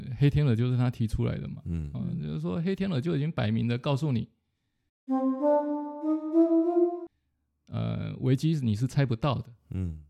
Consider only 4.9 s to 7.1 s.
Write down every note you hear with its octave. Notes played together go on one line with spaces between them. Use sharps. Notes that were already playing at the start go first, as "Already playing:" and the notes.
C4
D4
D#4
E4
F4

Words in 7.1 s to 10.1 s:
呃，危机你是猜不到的嗯。